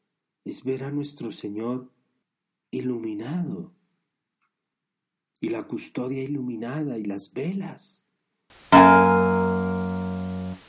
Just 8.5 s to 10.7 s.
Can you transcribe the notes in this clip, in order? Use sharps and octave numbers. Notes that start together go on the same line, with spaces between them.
F#2 A#3 G#5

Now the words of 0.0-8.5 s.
es ver a nuestro Señor iluminado y la custodia iluminada y las velas